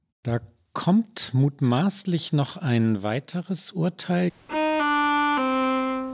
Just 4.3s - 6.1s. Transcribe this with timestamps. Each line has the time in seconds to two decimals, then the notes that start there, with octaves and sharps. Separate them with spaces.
4.51 D#4
4.80 D4
5.37 C4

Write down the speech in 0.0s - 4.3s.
Da kommt mutmaßlich noch ein weiteres Urteil.